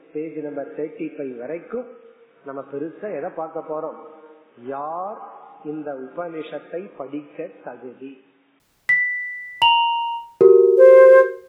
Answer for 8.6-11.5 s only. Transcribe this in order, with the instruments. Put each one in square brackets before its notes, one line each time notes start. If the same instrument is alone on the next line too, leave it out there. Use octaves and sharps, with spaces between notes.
[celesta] B6
A#5 F7 F#7
F#4 G4 A#4
[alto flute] C5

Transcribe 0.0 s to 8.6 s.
பேஜ் நம்பர் தேர்ட்டி ஃபைவ் வரைக்கும் நம்ம பெருசா எதை பார்க்க போறோம்? யார் இந்த உபனிஷத்தை படிக்க தகுதி?